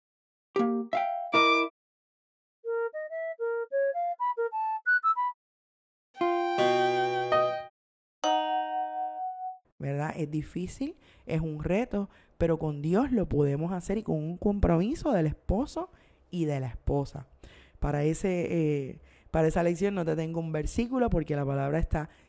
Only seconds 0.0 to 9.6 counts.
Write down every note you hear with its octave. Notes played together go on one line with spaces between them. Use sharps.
A#3 G4
E5 F5 G5
E4 A#4 D#5 D6
A#4
D#5
E5
A#4
C#5
F5
B5
A#4
A5
F#6
E6
B5
F4 G5
B2
D#5
D#4 F#5